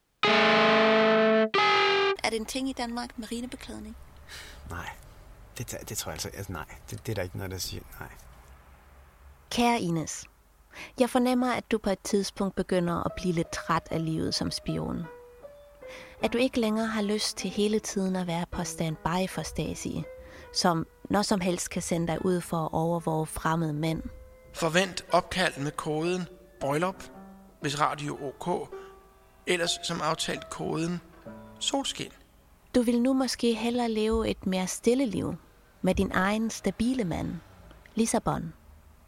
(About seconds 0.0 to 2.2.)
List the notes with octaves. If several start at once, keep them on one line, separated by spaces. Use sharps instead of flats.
A3 G#4
G4 G#5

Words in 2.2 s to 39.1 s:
er det en ting i Danmark, marinebeklædning? Nej, det, det tror jeg altså, altså nej. Det, det er der ikke noget, der siger nej. Kære Ines, jeg fornemmer, at du på et tidspunkt begynder at blive lidt træt af livet som spion. At du ikke længere har lyst til hele tiden at være på standby for Stasi, som når som helst kan sende dig ud for at overvåge fremmede mænd. Forvent opkald med koden BRYLLUP, hvis radio OK, ellers som aftalt koden solskin. Du vil nu måske hellere leve et mere stille liv med din egen stabile mand, Lissabon.